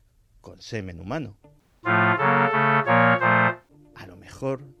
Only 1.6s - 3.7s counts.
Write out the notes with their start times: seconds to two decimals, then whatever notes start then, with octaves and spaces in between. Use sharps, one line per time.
1.85 A2 F3 A3 F4
2.18 C#3 F#3 A#3 A4
2.52 C#3 A3
2.86 A#2 F3 A#3 C#5
3.20 A#2 F3 A3 C5